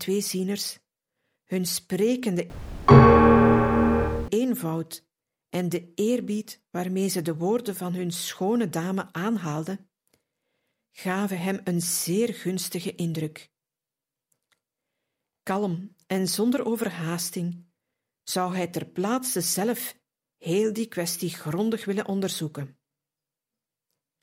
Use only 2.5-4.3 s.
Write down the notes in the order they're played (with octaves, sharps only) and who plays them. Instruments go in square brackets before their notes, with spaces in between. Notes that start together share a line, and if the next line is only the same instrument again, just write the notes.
[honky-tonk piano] D#2 A#2 G#4 C#6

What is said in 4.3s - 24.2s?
eenvoud en de eerbied waarmee ze de woorden van hun schone dame aanhaalden, gaven hem een zeer gunstige indruk. Kalm en zonder overhaasting zou hij ter plaatse zelf heel die kwestie grondig willen onderzoeken.